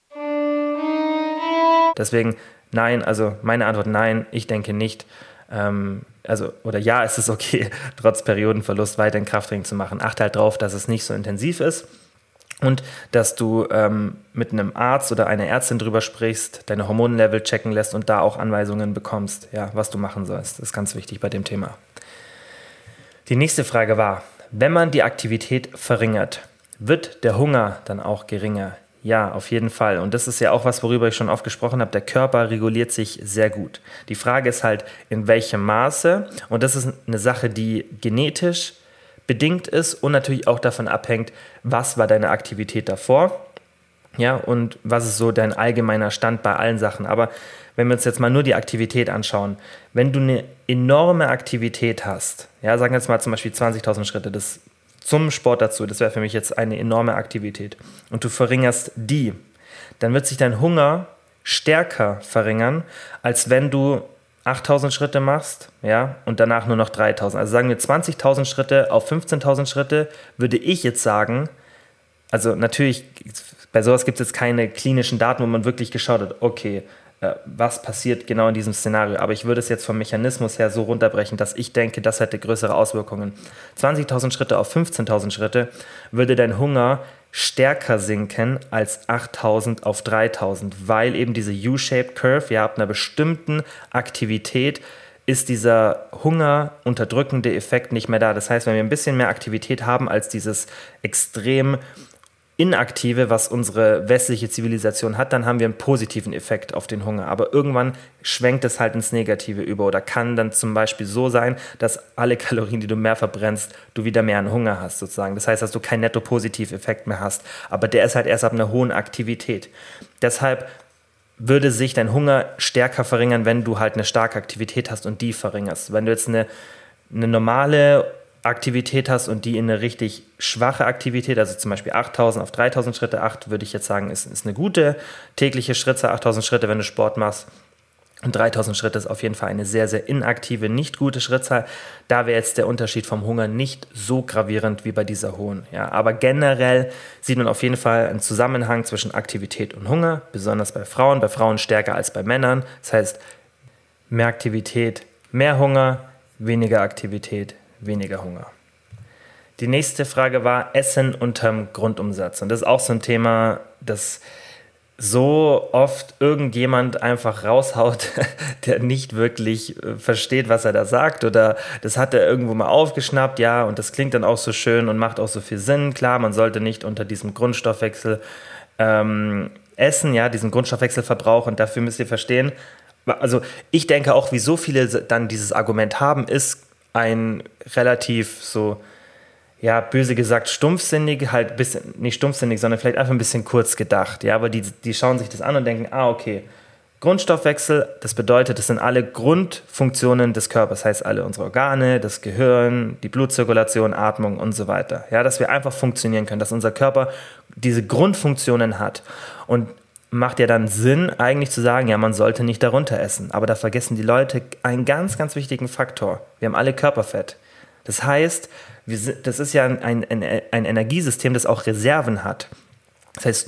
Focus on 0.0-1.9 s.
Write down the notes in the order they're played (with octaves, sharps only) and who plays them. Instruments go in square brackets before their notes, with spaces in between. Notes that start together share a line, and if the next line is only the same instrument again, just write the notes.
[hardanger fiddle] D4
D#4
E4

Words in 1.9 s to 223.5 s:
Deswegen nein, also meine Antwort nein, ich denke nicht. Ähm, also, oder ja, es ist okay, trotz Periodenverlust weiterhin Krafttraining zu machen. Achte halt drauf, dass es nicht so intensiv ist und dass du ähm, mit einem Arzt oder einer Ärztin drüber sprichst, deine Hormonlevel checken lässt und da auch Anweisungen bekommst, ja, was du machen sollst. Das ist ganz wichtig bei dem Thema. Die nächste Frage war, wenn man die Aktivität verringert, wird der Hunger dann auch geringer? Ja, auf jeden Fall. Und das ist ja auch was, worüber ich schon oft gesprochen habe. Der Körper reguliert sich sehr gut. Die Frage ist halt, in welchem Maße. Und das ist eine Sache, die genetisch bedingt ist und natürlich auch davon abhängt, was war deine Aktivität davor. Ja, und was ist so dein allgemeiner Stand bei allen Sachen. Aber wenn wir uns jetzt mal nur die Aktivität anschauen, wenn du eine enorme Aktivität hast, ja, sagen wir jetzt mal zum Beispiel 20.000 Schritte, das zum Sport dazu, das wäre für mich jetzt eine enorme Aktivität, und du verringerst die, dann wird sich dein Hunger stärker verringern, als wenn du 8000 Schritte machst, ja, und danach nur noch 3000. Also sagen wir 20.000 Schritte auf 15.000 Schritte, würde ich jetzt sagen, also natürlich, bei sowas gibt es jetzt keine klinischen Daten, wo man wirklich geschaut hat, okay, äh, was passiert genau in diesem Szenario. Aber ich würde es jetzt vom Mechanismus her so runterbrechen, dass ich denke, das hätte größere Auswirkungen. 20.000 Schritte auf 15.000 Schritte würde dein Hunger stärker sinken als 8000 auf 3000, weil eben diese U-shaped Curve, ja, ab einer bestimmten Aktivität ist dieser Hunger unterdrückende Effekt nicht mehr da. Das heißt, wenn wir ein bisschen mehr Aktivität haben als dieses extrem Inaktive, was unsere westliche Zivilisation hat, dann haben wir einen positiven Effekt auf den Hunger. Aber irgendwann schwenkt es halt ins Negative über oder kann dann zum Beispiel so sein, dass alle Kalorien, die du mehr verbrennst, du wieder mehr an Hunger hast sozusagen. Das heißt, dass du keinen Netto-Positiv-Effekt mehr hast. Aber der ist halt erst ab einer hohen Aktivität. Deshalb würde sich dein Hunger stärker verringern, wenn du halt eine starke Aktivität hast und die verringerst. Wenn du jetzt eine, eine normale Aktivität hast und die in eine richtig schwache Aktivität, also zum Beispiel 8000 auf 3000 Schritte, 8 würde ich jetzt sagen, ist, ist eine gute tägliche Schrittzahl, 8000 Schritte, wenn du Sport machst. Und 3000 Schritte ist auf jeden Fall eine sehr, sehr inaktive, nicht gute Schrittzahl. Da wäre jetzt der Unterschied vom Hunger nicht so gravierend wie bei dieser hohen. Ja, aber generell sieht man auf jeden Fall einen Zusammenhang zwischen Aktivität und Hunger, besonders bei Frauen, bei Frauen stärker als bei Männern. Das heißt, mehr Aktivität, mehr Hunger, weniger Aktivität, weniger Hunger. Die nächste Frage war Essen unterm Grundumsatz. Und das ist auch so ein Thema, das so oft irgendjemand einfach raushaut, der nicht wirklich äh, versteht, was er da sagt oder das hat er irgendwo mal aufgeschnappt, ja, und das klingt dann auch so schön und macht auch so viel Sinn. Klar, man sollte nicht unter diesem Grundstoffwechsel ähm, essen, ja, diesen Grundstoffwechselverbrauch und dafür müsst ihr verstehen, also ich denke auch, wie so viele dann dieses Argument haben, ist ein relativ so ja, böse gesagt, stumpfsinnig, halt bisschen, nicht stumpfsinnig, sondern vielleicht einfach ein bisschen kurz gedacht. Ja, aber die, die schauen sich das an und denken, ah, okay, Grundstoffwechsel, das bedeutet, das sind alle Grundfunktionen des Körpers, heißt alle unsere Organe, das Gehirn, die Blutzirkulation, Atmung und so weiter. Ja, dass wir einfach funktionieren können, dass unser Körper diese Grundfunktionen hat. Und macht ja dann Sinn, eigentlich zu sagen, ja, man sollte nicht darunter essen. Aber da vergessen die Leute einen ganz, ganz wichtigen Faktor. Wir haben alle Körperfett. Das heißt, sind, das ist ja ein, ein, ein Energiesystem, das auch Reserven hat. Das heißt,